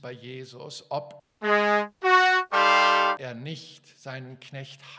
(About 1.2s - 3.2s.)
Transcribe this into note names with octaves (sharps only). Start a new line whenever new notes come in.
G#3
F#4
G3 D#4 G4 A4 F5 C6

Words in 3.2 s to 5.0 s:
er nicht seinen Knecht